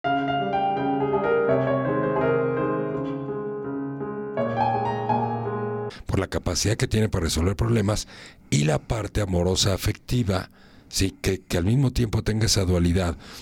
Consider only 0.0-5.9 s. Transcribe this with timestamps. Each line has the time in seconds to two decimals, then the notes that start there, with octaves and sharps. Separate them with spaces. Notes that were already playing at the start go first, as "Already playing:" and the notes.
0.04 C#3 F5
0.28 F5
0.39 G3
0.53 G5
0.76 C#3 G5
1.00 G#4
1.12 G3 G#4
1.24 A#4
1.48 C3 C#5
1.67 C#5
1.85 D#3 G#3 C5
2.03 C5
2.16 G#4
2.20 C3 A#4
2.56 D#3 G#3 C5
2.93 C#3
3.28 G#3
3.64 C#3
4.00 G#3
4.37 A#2 C#5
4.57 G5
4.61 G#5
4.74 G#3
4.85 A#5
5.09 A#2 G#5
5.45 G#3